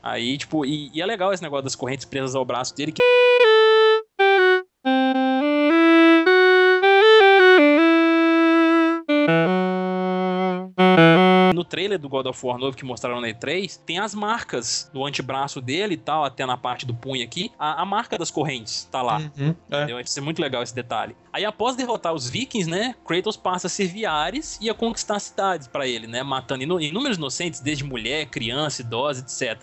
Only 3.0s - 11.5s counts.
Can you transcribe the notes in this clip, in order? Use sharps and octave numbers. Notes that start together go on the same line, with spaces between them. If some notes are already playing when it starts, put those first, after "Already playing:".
Already playing: B4
B4
A4
G4
F#4
C4
C4
D4
E4
F#4
G4
A4
G4
F#4
D4
E4
D4
E3
F#3
F#3
E3
F#3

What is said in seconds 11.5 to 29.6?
no trailer do God of War novo que mostraram na E3, tem as marcas no antebraço dele e tal, até na parte do punho aqui, a, a marca das correntes tá lá. Uhum, é. Isso é muito legal esse detalhe. Aí, após derrotar os vikings, né, Kratos passa a servir Ares e a conquistar cidades pra ele, né, matando inúmeros inocentes, desde mulher, criança, idosa, etc.